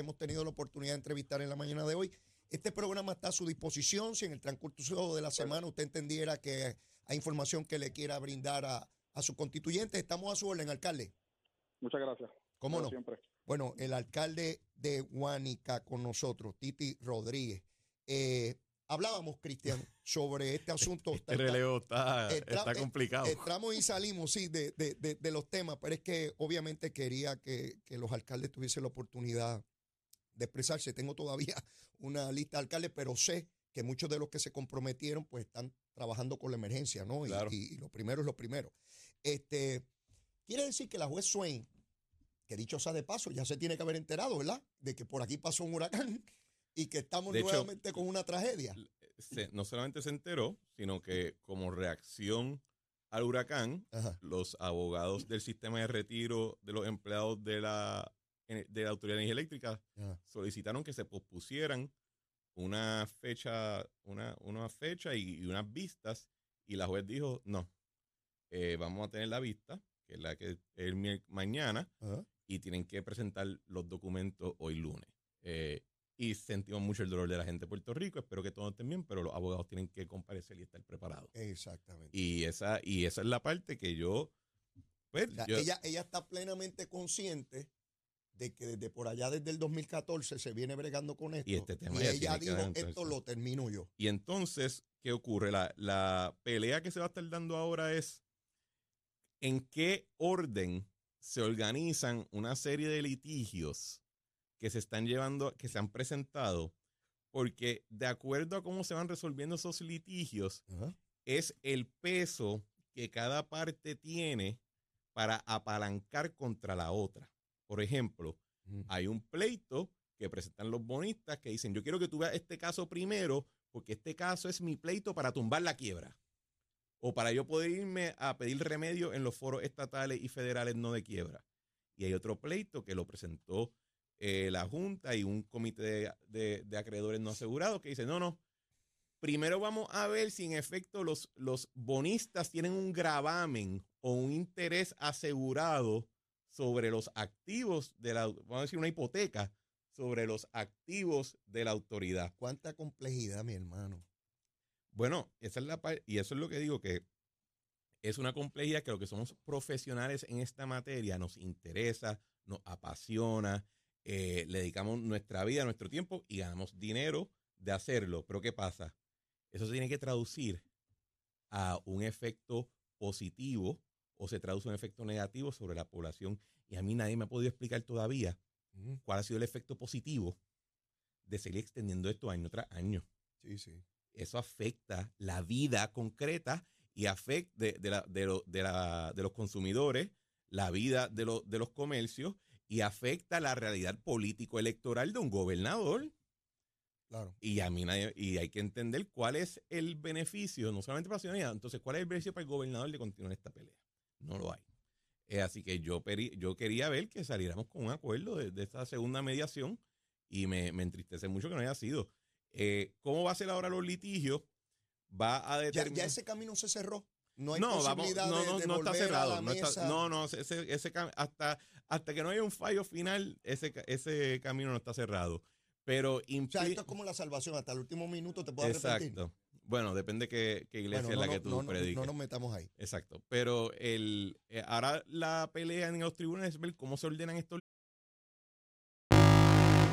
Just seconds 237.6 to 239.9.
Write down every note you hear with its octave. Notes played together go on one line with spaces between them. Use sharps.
G#1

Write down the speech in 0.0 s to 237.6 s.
hemos tenido la oportunidad de entrevistar en la mañana de hoy, este programa está a su disposición. Si en el transcurso de la semana usted entendiera que hay información que le quiera brindar a, a su constituyente, estamos a su orden, alcalde. Muchas gracias. ¿Cómo no? Siempre. Bueno, el alcalde de Huánica con nosotros, Titi Rodríguez. Eh, hablábamos, Cristian, sobre este asunto. Este relevo está, está complicado. Entramos y salimos, sí, de, de, de, los temas, pero es que obviamente quería que, que, los alcaldes tuviesen la oportunidad de expresarse. Tengo todavía una lista de alcaldes, pero sé que muchos de los que se comprometieron pues están trabajando con la emergencia, ¿no? Y, y, lo primero es lo primero. Este, quiere decir que la juez Swain, que dicho sea de paso, ya se tiene que haber enterado, ¿verdad? De que por aquí pasó un huracán y que estamos nuevamente con una tragedia. no solamente se enteró, sino que como reacción al huracán, los abogados del sistema de retiro de los empleados de la, de la Autoridad de Energía Eléctrica solicitaron que se pospusieran una fecha, una, una fecha y, unas vistas, y la juez dijo, no, eh, vamos a tener la vista, que es la que es mañana, y tienen que presentar los documentos hoy lunes. Eh, y sentimos mucho el dolor de la gente de Puerto Rico. Espero que todo estén bien, pero los abogados tienen que comparecer y estar preparados. Exactamente. Y esa, y esa es la parte que yo. Pues, ella, ella está plenamente consciente de que desde por allá, desde el 2014, se viene bregando con esto. Y, este tema y ella dijo, esto lo termino yo. Y entonces, ¿qué ocurre? La, la pelea que se va a estar dando ahora es en qué orden se organizan una serie de litigios que se están llevando, que se han presentado, porque de acuerdo a cómo se van resolviendo esos litigios, es el peso que cada parte tiene para apalancar contra la otra. Por ejemplo, hay un pleito que presentan los bonistas que dicen, yo quiero que tú veas este caso primero, porque este caso es mi pleito para tumbar la quiebra. O para yo poder irme a pedir remedio en los foros estatales y federales no de quiebra. Y hay otro pleito que lo presentó eh, la Junta y un comité de, acreedores no asegurados que dice, no, no, primero vamos a ver si en efecto los, los bonistas tienen un gravamen o un interés asegurado sobre los activos de la, vamos a decir, una hipoteca sobre los activos de la autoridad. ¿Cuánta complejidad, mi hermano? Bueno, esa es la y eso es lo que digo que es una complejidad que lo que somos profesionales en esta materia nos interesa, nos apasiona, eh, le dedicamos nuestra vida, nuestro tiempo y ganamos dinero de hacerlo. Pero ¿qué pasa? Eso se tiene que traducir a un efecto positivo o se traduce a un efecto negativo sobre la población. Y a mí nadie me ha podido explicar todavía cuál ha sido el efecto positivo de seguir extendiendo esto año tras año. Sí, sí. Eso afecta la vida concreta y afecta de, de los consumidores, la vida de, de los comercios y afecta la realidad político-electoral de un gobernador. Claro. Y a mí y hay que entender cuál es el beneficio, no solamente para la ciudadanía, entonces cuál es el beneficio para el gobernador de continuar esta pelea. No lo hay. Eh, así que yo, yo quería ver que saliéramos con un acuerdo de, esta segunda mediación y me, entristece mucho que no haya sido. Eh, ¿Cómo va a ser ahora los litigios? Va a determinar. ya ese camino se cerró. No hay posibilidad no, no, no está cerrado. no, no, no, ese, ese, hasta, hasta que no haya un fallo final, ese, ese camino no está cerrado. Pero o sea, esto es como la salvación, hasta el último minuto te puedo Exacto. Bueno, depende qué, qué iglesia es la que tú prediques. No nos metamos ahí. Exacto. Pero el, eh, ahora la pelea en los tribunales es ver cómo se ordenan estos